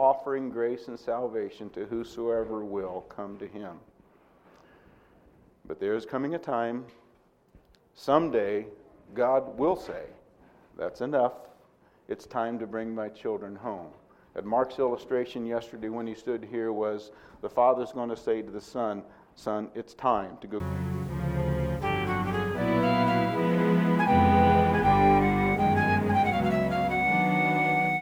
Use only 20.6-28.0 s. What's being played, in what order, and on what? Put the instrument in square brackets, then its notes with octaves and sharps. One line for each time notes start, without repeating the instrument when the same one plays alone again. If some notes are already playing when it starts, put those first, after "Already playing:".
Already playing: [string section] F2 C#3 F#3
D2 C#3 F3
[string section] G1 F2 D3 F#3 [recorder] G4
[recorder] F#4
G4
G#4
[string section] B1 A#2 F#3 B3 E4 [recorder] D5
[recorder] F5
F5
[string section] F3 G#3 B3 E4
[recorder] G#5
[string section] F2 C3 E3 G#3 B3 [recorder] G5
[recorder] G#5
[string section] G1 G2 D3 G3 [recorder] G5
[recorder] F#5
[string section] G1 F#2 D#3 G#3 [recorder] G5
[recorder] G#5
G#5
G5
F#5
[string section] C#2 B2 F#3 [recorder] F5
[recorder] F5
E5
F5
F#5
[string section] D#3 F#3 B3 D4